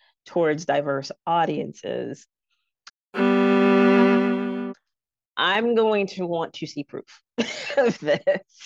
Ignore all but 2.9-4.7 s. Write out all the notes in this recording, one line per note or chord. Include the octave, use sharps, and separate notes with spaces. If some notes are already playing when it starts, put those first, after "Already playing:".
G3 B3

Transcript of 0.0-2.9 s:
towards diverse audiences,